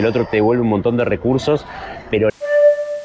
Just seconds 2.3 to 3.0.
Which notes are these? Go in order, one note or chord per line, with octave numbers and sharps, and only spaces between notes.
D5